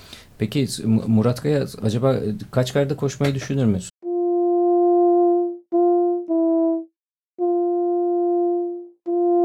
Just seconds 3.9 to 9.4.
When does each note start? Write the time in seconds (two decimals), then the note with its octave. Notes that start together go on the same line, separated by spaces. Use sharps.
4.05 F4
5.73 F4
6.29 E4
7.40 F4
9.08 F4